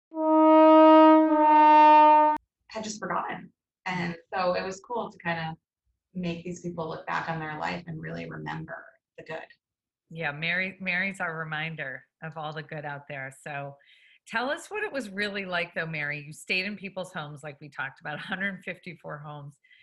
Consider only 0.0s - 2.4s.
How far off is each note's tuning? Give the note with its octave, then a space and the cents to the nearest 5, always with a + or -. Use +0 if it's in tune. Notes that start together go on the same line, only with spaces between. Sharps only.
D#4 +15
D#4 -40